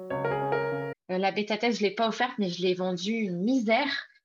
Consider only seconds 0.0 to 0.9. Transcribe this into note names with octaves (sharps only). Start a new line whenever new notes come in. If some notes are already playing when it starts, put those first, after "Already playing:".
Already playing: F#3
C#2 C#5
A#4
G#4
C#4
A#4
C#3